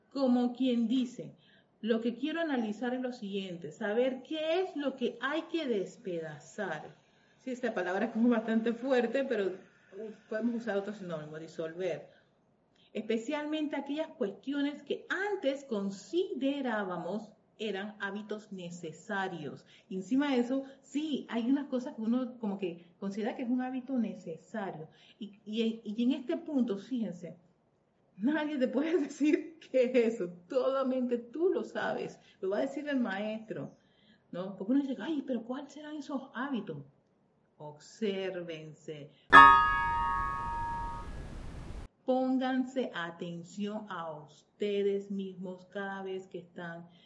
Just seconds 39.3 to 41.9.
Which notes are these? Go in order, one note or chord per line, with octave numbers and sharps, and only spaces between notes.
A#5 C#6 D#6 G#6 A6